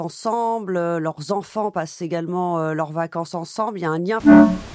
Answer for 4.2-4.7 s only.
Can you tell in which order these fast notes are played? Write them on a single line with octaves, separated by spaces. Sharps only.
A3 D4 F#3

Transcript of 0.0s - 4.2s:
ensemble. Euh, leurs enfants passent également euh, leurs vacances ensemble. Il y a un lien